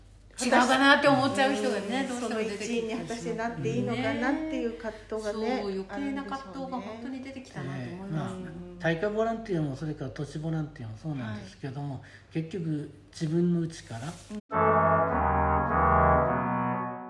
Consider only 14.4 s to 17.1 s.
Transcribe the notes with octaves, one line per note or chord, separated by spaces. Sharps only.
F#2 E3 G#3 A3 C#4 A4
D#2 C#3 F#3 B3 C#4 B4
D#2 C#3 E3 G#3 C#4
B2 F#3 B3